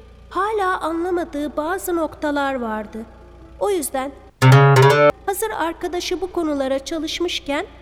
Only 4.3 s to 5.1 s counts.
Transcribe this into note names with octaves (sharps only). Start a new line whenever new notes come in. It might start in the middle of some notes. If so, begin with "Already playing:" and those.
C3
C#3
C3
C#3
D3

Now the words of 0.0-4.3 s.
Hala anlamadığı bazı noktalar vardı. O yüzden